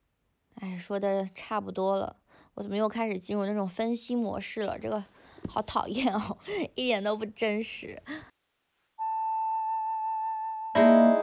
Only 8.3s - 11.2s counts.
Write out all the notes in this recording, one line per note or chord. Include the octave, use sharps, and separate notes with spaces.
A5
G#3 A#3 D#4 E4 D5 E5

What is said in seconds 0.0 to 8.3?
哎，说的差不多了，我怎么又开始进入那种分析模式了？这个好讨厌哦，一点都不真实。